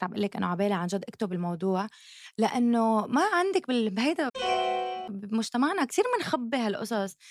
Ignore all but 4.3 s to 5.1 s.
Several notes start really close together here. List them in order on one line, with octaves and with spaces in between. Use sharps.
C5 B4 F#4 E5 G5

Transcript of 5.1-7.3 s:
بمجتمعنا كثير بنخبي هالقصص